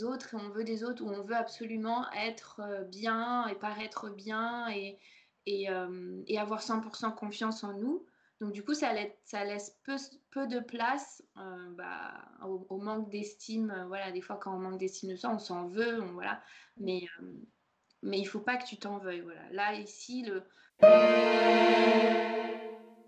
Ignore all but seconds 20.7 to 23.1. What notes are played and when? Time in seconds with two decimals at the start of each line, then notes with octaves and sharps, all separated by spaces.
20.83 A3 A#3 F4 D#5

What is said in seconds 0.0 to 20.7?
autres et on veut des autres, où on veut absolument être euh, bien et paraître bien et, et, euh, avoir 100% confiance en nous. Donc du coup, ça, laisse, peu, de place euh, bah, au, manque d'estime. Voilà, des fois, quand on manque d'estime de soi, on s'en veut, voilà. Mais, mais il faut pas que tu t'en veuilles. Voilà. Là, ici,